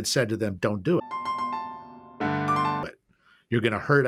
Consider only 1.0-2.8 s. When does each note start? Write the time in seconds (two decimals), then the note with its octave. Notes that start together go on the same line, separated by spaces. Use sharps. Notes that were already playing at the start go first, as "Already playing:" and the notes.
Already playing: A5
1.11 C6
1.25 C6
1.38 C6
1.52 A5
2.20 G2 D3 A3
2.48 D6
2.56 C6
2.65 A5